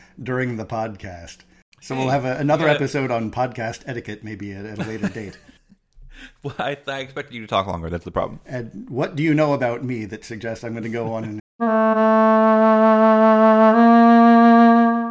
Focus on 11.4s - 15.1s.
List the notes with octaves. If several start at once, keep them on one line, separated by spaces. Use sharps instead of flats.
A#3
A3
A3
A#3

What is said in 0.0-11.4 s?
during the podcast. So we'll have a, another yeah. episode on podcast etiquette maybe at, at a later date. well, I, I expected you to talk longer. That's the problem. And what do you know about me that suggests I'm going to go on an